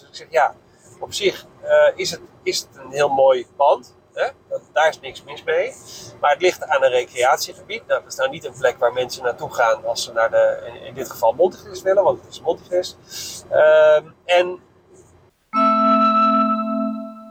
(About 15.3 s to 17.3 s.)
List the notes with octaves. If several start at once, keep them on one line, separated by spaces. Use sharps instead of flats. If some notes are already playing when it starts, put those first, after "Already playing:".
A3 C4 E5 E6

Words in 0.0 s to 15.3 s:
Dus ik zeg ja, op zich is, het, is het een heel mooi pand. Hè? Daar is niks mis mee. Maar het ligt aan een recreatiegebied. Dat is nou niet een plek waar mensen naartoe gaan als ze naar de, in, dit geval Montigris willen, want het is Montigris. Um, en,